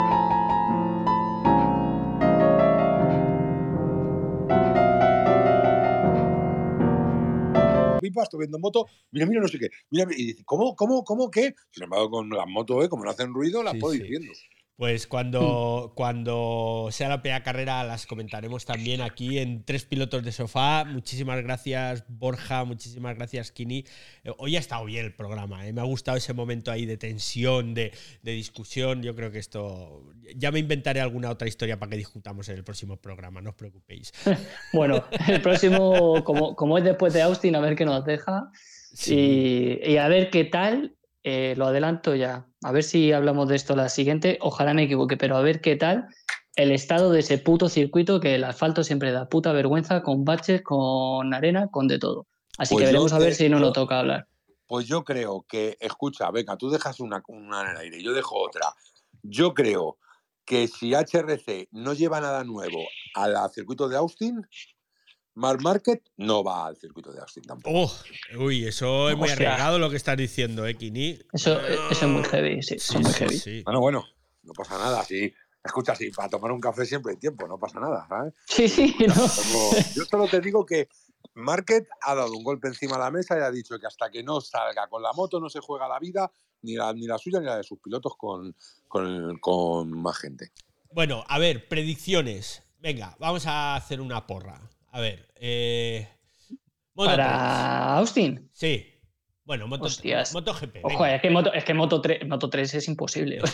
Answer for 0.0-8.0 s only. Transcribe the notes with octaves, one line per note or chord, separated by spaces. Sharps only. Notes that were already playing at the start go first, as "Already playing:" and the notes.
Already playing: A2 F3 A3 A5 B5
G#5 A#5
G#5 A#5
G#5 A#5
A2 F3 A3
A5 B5
C2 C3 E3 A3 C#4 G#5 A#5
C2 C3 E3 A3 C#4 D#5 F5
C#5 D#5
D5 E5
D#5 F5
F#1 F2 C3 D#3
F#1 F2 C3 D#3
B1 B2 G3 C4 F4 E5 F#5
D#5 F5
E5 F#5
B1 B2 G3 C4 F4 D5 E5
D#5 F5
E5 F#5
D#5 F5
F#1 E2 B2 F#3 A#3
F#1 E2 B2 F#3 A#3
D2 C3 F3 A3 C4 D5 E5
C5 D5